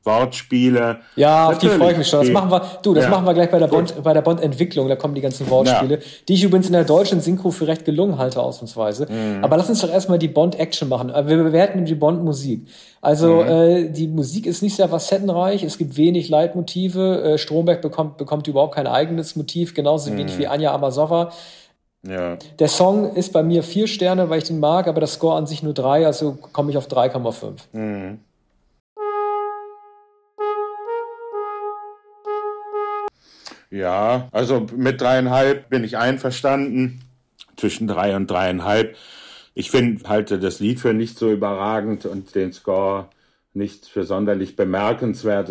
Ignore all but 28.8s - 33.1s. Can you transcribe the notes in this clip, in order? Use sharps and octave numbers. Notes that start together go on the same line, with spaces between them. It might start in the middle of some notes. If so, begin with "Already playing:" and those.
G#4
G#4
A#4
G#4
G#4
G#4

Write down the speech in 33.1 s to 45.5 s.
Ja, also mit dreieinhalb bin ich einverstanden. Zwischen drei und dreieinhalb. Ich finde, halte das Lied für nicht so überragend und den Score nicht für sonderlich bemerkenswert,